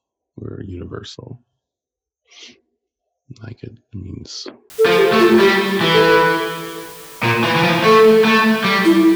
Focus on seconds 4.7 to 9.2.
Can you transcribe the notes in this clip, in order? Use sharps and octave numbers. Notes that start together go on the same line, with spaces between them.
A4
F3
A4
G4
A3
F4
G3 G4
E3
A4
A#2
E3
E3
F3
A3 A4
A3
G3
E4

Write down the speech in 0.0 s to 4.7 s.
or universal. Like it means